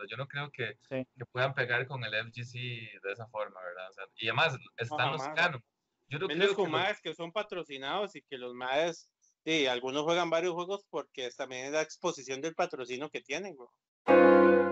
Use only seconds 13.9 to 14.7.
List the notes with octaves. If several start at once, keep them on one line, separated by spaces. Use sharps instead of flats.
G2 C#4 D#4 F4 B4 C5 G#5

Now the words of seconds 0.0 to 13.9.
Yo no creo que, que puedan pegar con el FGC de esa forma, ¿verdad? y además, están los canon. Yo no creo con que, que son patrocinados y que los más, sí, algunos juegan varios juegos porque también es la exposición del patrocinio que tienen,